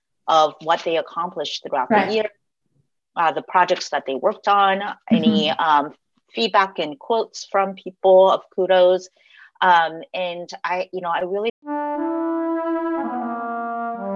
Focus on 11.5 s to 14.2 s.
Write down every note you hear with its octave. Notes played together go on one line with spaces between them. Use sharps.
D4
E4
C#4
A#3
B3
A#3
G3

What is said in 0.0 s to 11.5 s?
of what they accomplished throughout right. the year, uh, the projects that they worked on, mm-hmm. any um, feedback and quotes from people of kudos, um, and I, you know, I really